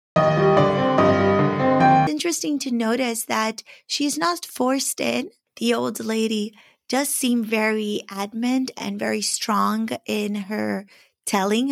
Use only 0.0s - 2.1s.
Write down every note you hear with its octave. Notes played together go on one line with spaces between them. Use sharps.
D#2 D#5
G3
D3 D5
C4
G2 D#5
G3
D3
C4
D#2 G5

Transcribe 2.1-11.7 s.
interesting to notice that she's not forced in. The old lady does seem very adamant and very strong in her telling